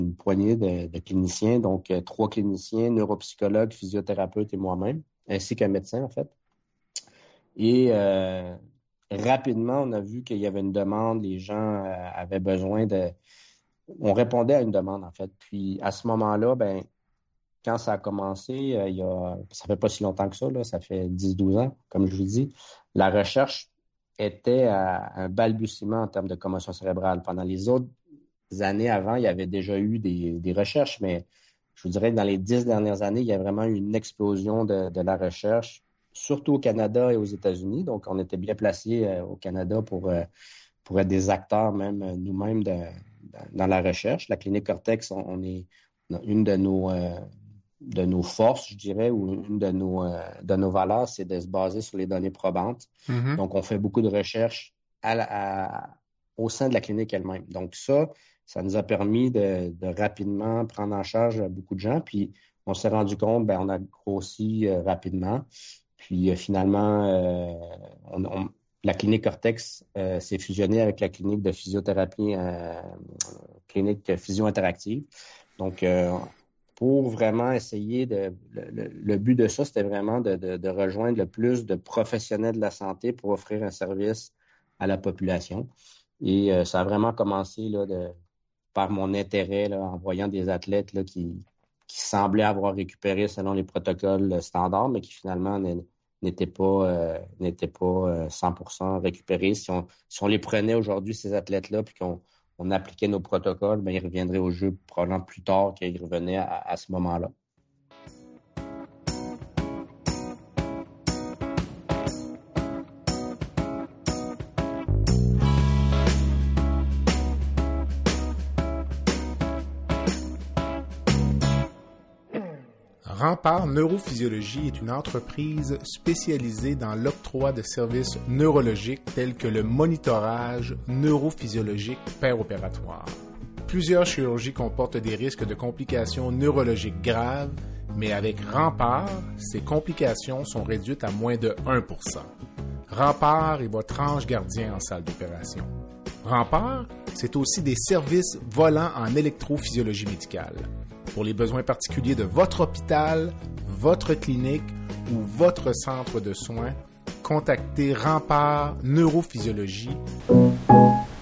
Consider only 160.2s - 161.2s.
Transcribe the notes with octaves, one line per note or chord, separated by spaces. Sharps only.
B2 F#3 B3
B2 G#3 B3 G#5